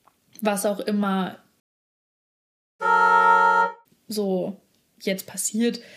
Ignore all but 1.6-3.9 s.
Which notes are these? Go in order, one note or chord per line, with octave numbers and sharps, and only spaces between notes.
F#3 A4 A#4